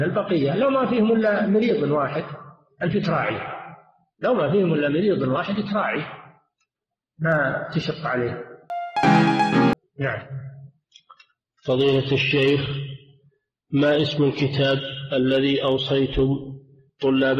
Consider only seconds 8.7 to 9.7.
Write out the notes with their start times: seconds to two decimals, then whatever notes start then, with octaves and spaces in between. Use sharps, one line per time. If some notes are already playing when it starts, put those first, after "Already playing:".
Already playing: F5
8.96 G#5
9.03 C#3 E3 G#3 G5
9.15 G#5
9.27 G#5
9.39 G#5
9.52 C3 F3 A#3 C#4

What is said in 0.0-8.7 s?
البقية لو ما فيهم إلا مريض واحد أنت تراعي لو ما فيهم إلا مريض واحد تراعي ما تشق عليه.